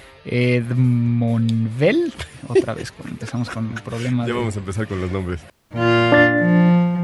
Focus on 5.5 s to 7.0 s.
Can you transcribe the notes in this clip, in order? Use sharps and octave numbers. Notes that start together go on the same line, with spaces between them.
A#2 F4
D4 A6
F3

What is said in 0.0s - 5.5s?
Edmonvel, otra vez empezamos con el problema Ya de vamos a empezar con los nombres.